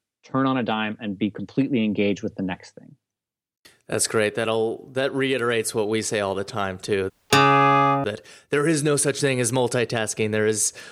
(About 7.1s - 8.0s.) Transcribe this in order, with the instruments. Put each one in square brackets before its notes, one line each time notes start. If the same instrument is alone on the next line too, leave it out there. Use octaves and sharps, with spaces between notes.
[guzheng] C#3 [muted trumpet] G#4 [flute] D6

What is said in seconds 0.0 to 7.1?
turn on a dime, and be completely engaged with the next thing. That's great. That'll that reiterates what we say all the time too.